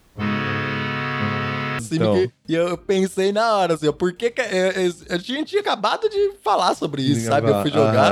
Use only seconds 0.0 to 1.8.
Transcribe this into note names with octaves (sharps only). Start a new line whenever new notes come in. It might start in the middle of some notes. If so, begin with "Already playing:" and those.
G#2 C#3 G#3 B3 F#4 A4
G#2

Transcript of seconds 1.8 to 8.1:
Simic. então. E eu pensei na hora, assim, por que que... eu- eu- A gente tinha acabado de falar sobre isso, sabe? Eu fui jogar